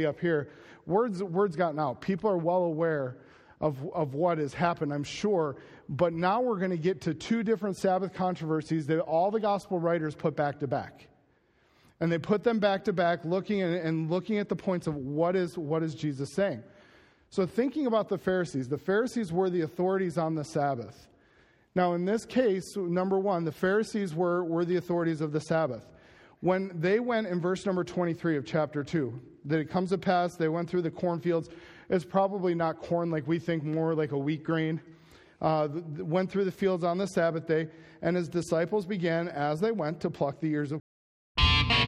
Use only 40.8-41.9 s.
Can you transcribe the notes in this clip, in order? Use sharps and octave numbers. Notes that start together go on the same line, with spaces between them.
A#1 E2 D3
C#3 A#3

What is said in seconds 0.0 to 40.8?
up here, words, words gotten out. People are well aware of, of what has happened, I'm sure. But now we're going to get to two different Sabbath controversies that all the gospel writers put back to back. And they put them back to back, looking and, and looking at the points of what is, what is Jesus saying. So, thinking about the Pharisees, the Pharisees were the authorities on the Sabbath. Now, in this case, number one, the Pharisees were, were the authorities of the Sabbath. When they went in verse number 23 of chapter 2, that it comes to pass, they went through the cornfields. It's probably not corn like we think, more like a wheat grain uh, went through the fields on the Sabbath day, and his disciples began, as they went, to pluck the ears of